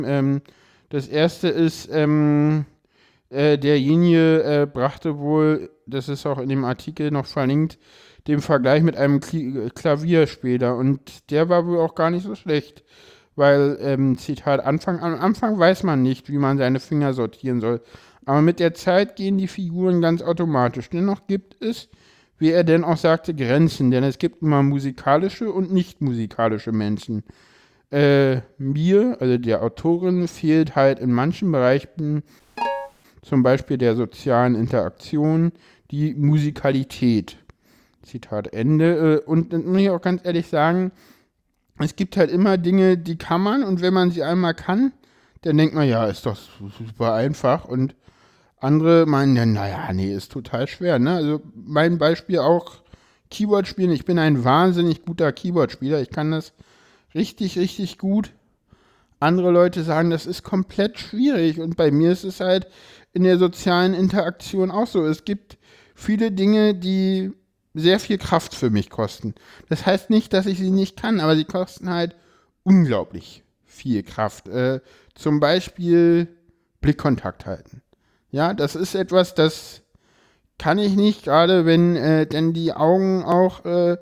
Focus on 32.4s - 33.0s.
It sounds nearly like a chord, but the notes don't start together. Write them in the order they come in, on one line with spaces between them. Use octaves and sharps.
G#5 A#5 C#5